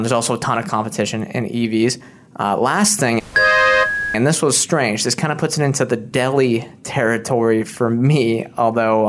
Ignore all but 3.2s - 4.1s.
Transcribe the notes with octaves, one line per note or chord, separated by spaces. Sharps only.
C5 D#5 G#6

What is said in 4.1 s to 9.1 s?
and this was strange, this kind of puts it into the deli territory for me, although